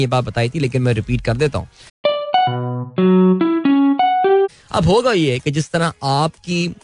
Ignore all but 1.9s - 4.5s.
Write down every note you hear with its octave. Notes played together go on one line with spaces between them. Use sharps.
D5
F#5
B2
F#3
E4
C#4
F#5
G4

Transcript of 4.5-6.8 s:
अब होगा ये कि जिस तरह आपकी